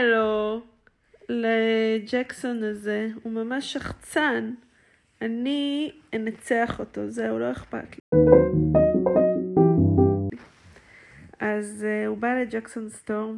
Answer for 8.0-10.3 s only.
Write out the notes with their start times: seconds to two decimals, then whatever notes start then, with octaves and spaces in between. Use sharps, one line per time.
8.12 D#2 B4
8.27 B4
8.32 F#3 C5
8.53 D#2
8.74 F#3 D#5
8.94 F#3
9.06 C5
9.15 F#3 D#5
9.36 F#3
9.56 E3 G4
9.77 G2
9.97 G2 G4